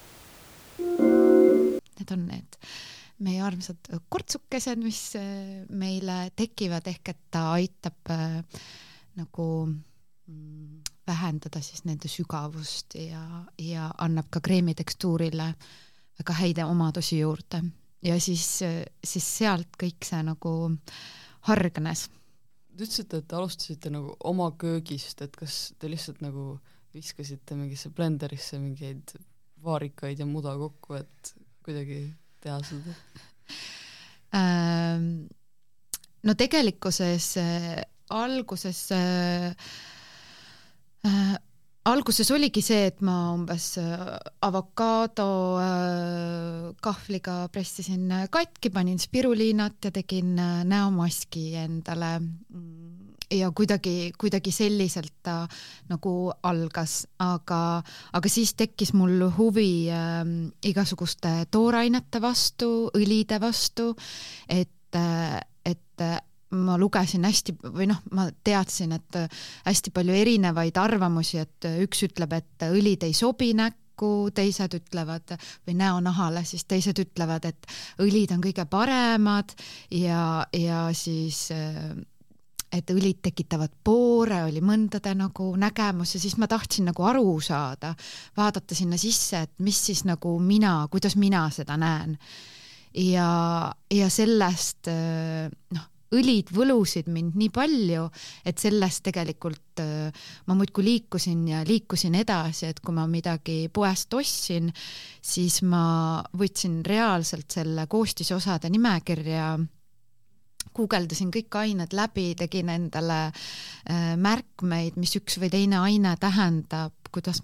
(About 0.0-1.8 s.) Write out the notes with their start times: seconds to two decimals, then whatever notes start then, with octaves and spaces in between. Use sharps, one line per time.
0.79 F4
0.99 A#3 D4 E4 F#4 C5